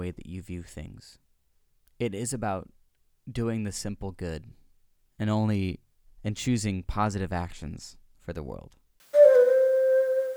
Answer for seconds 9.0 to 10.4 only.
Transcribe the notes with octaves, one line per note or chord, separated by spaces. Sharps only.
D5
C5
B4
C5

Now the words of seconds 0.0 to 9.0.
way that you view things. It is about doing the simple good and only and choosing positive actions for the world.